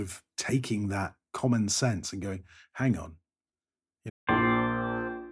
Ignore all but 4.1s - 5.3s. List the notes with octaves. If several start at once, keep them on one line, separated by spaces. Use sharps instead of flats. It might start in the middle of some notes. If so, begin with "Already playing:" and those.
A#1 C5 D5